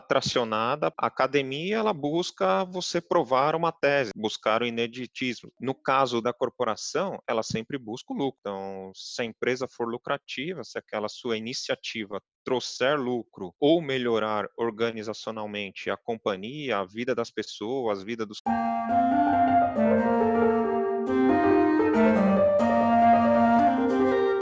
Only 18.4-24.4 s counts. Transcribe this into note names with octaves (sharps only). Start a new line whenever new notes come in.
A#3 G5
C4 F5
D4 F5
G5
C4 F5
F5
D#5
A3 D5
A#4
C5
A#3
A#4
A4
A#4
A4
G4
C4 G4
D#4 F4
G4
F4
A4
A3 A#4
C5
G3 D#5
D5
D5
A#3 D#5
D5
D#5
F5
F5
D#5
D5
F5
F5
D4 F5
C4
A#4
C4 G4
G4
C5
A#4